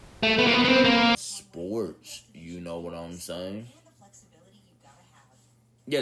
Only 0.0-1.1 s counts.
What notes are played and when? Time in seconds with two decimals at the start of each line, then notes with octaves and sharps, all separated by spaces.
0.23 A3
0.39 B3
0.47 A#3
0.53 B3
0.65 B3
0.69 C4
0.84 A#3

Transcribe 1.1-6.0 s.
sports. You know what I'm saying? Yeah,